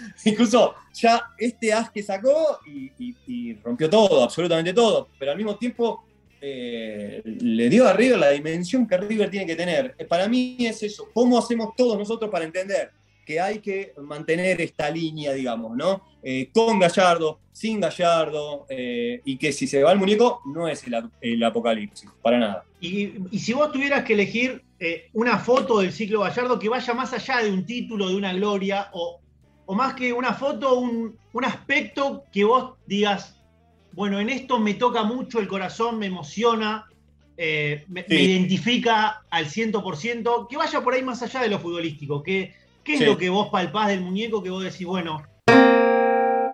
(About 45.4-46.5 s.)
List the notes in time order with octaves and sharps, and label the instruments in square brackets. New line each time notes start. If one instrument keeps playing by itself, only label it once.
[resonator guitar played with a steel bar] A#3 C4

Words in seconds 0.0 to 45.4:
Incluso ya este as que sacó y rompió todo, absolutamente todo. Pero al mismo tiempo eh, le dio a River la dimensión que River tiene que tener. Eh, Para mí es eso. ¿Cómo hacemos todos nosotros para entender que hay que mantener esta línea, digamos, ¿no? Eh, con Gallardo, sin Gallardo, eh, y que si se va el muñeco, no es el, ap- el apocalipsis, para nada. Y, y si vos tuvieras que elegir eh, una foto del ciclo Gallardo que vaya más allá de un título, de una gloria, o, o más que una foto, un, un aspecto que vos digas, bueno, en esto me toca mucho el corazón, me emociona, eh, me, Sí. me identifica al 100%, que vaya por ahí más allá de lo futbolístico. ¿Qué, es lo que vos palpás del muñeco que vos decís, bueno,